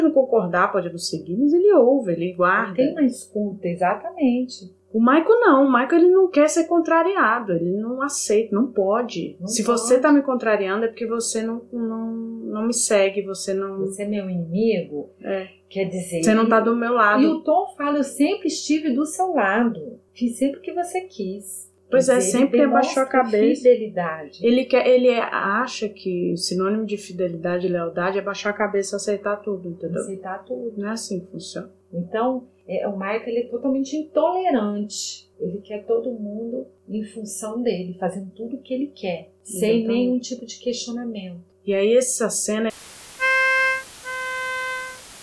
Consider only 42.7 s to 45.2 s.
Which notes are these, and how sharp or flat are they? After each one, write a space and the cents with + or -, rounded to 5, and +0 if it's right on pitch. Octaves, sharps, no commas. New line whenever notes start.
C5 +10
C5 -30